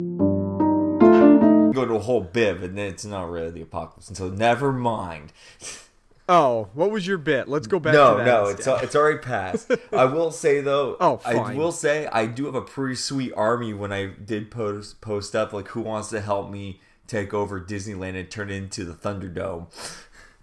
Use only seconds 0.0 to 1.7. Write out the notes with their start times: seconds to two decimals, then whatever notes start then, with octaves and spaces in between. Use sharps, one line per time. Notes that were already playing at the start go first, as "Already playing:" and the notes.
Already playing: F3
0.19 G2
0.60 D#4
1.00 A3 F4
1.21 D4
1.35 D4
1.41 A3 D#4